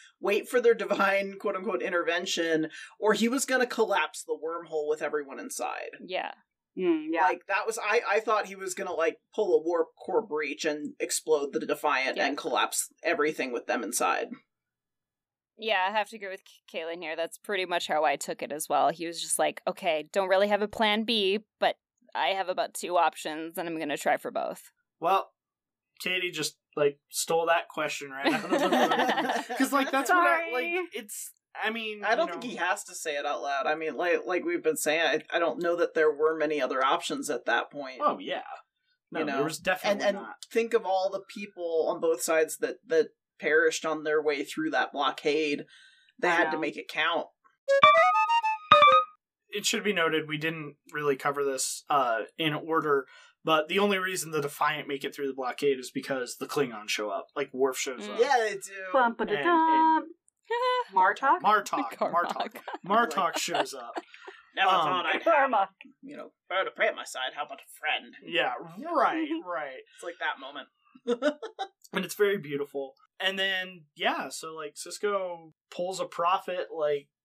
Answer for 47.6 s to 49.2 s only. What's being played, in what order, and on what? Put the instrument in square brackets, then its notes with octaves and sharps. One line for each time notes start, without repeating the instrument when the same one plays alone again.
[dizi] C#5
[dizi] D#5 [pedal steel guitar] D6
[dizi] E5
[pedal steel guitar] D#6
[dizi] F#5
A5
A#5
A5
[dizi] D5 [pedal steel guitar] D#6
[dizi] C5 [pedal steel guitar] D6
[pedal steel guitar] D#6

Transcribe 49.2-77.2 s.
It should be noted we didn't really cover this uh, in order, but the only reason the Defiant make it through the blockade is because the Klingons show up. Like Worf shows Mm. up. Yeah, they do. bum ba da and- dum. Martok. Martok, Martok, Martok shows up. Never Um, thought I'd have, Karma. you know, better to pray at my side. How about a friend? Yeah, right, right. It's like that moment. and it's very beautiful. And then yeah, so like Sisko pulls a prophet like